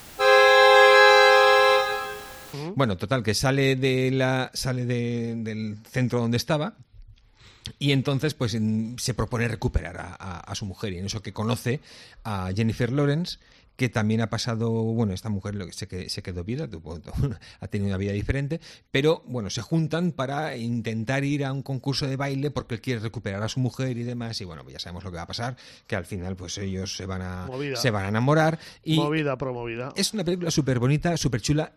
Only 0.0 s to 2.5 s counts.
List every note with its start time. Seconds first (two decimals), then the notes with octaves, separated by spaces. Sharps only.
0.19 G#4 C5 G5 G#5 E6